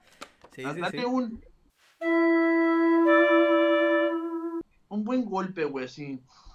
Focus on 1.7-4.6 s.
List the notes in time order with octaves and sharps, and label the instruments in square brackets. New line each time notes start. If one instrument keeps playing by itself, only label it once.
[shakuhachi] E4 [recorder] E5
[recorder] D5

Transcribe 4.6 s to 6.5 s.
un buen golpe, güey, así.